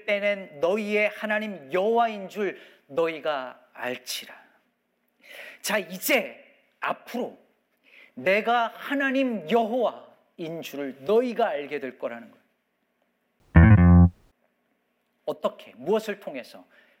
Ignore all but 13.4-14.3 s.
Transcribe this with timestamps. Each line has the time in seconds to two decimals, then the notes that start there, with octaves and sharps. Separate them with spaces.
13.56 E2
13.63 A2
13.70 G#2
13.77 F2